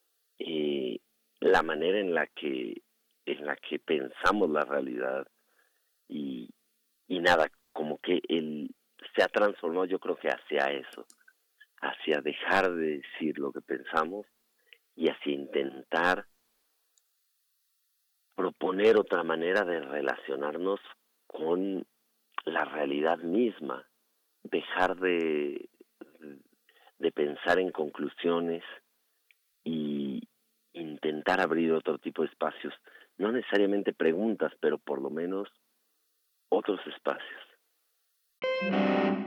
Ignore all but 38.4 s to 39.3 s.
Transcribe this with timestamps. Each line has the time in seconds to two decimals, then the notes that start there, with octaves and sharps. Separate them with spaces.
38.44 C5
38.59 F#3 G3 F4
38.73 G2 G3 G#3 C4 D4 F#4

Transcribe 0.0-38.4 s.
eh, la manera en la que en la que pensamos la realidad y, y nada, como que él se ha transformado yo creo que hacia eso, hacia dejar de decir lo que pensamos y hacia intentar proponer otra manera de relacionarnos con la realidad misma dejar de, de pensar en conclusiones y intentar abrir otro tipo de espacios, no necesariamente preguntas, pero por lo menos otros espacios.